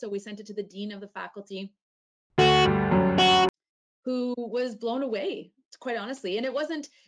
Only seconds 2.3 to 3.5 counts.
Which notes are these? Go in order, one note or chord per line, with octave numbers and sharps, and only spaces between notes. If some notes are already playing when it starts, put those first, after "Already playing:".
D2 D3 F#4
G2 G3
F#2 F#3
F#4